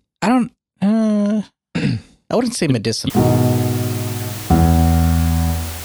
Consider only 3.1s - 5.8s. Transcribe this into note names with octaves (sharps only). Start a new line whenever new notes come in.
G#2 B2 D#3
E2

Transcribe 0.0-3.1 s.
I don't. Uh, I wouldn't say medicinal.